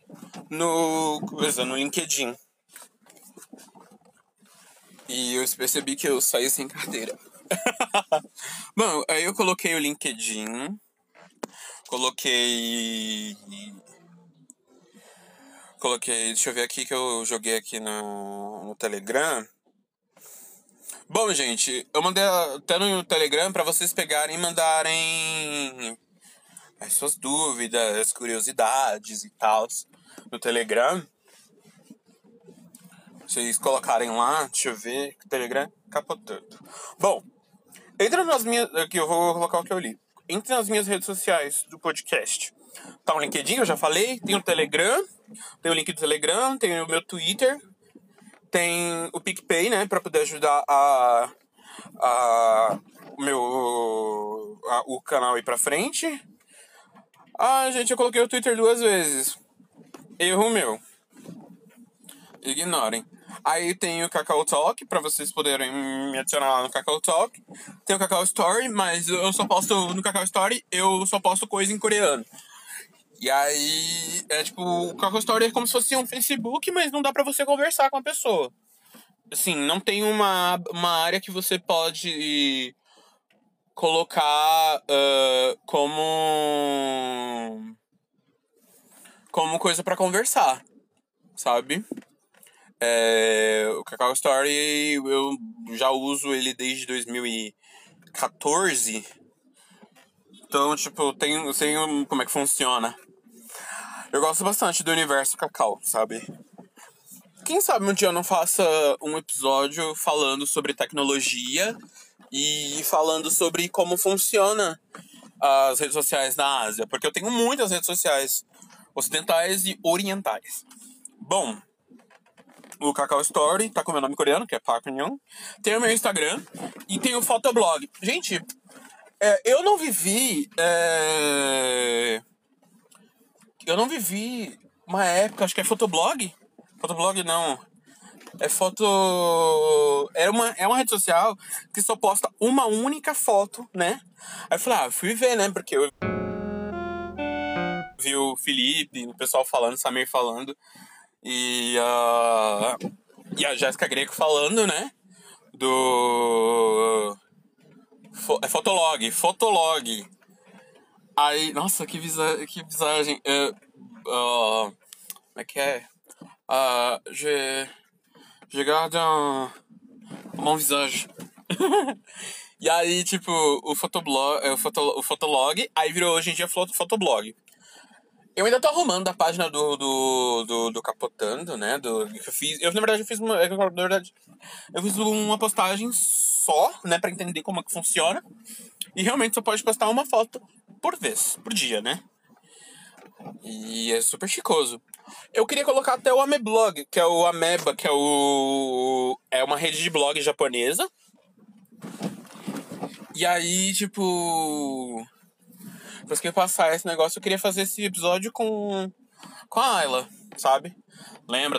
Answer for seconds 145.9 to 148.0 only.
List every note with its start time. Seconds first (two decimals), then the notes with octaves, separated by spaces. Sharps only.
146.02 F1 A#1 F#3 G#3
146.38 E1
146.72 F4
147.19 D4 F#5
147.56 F3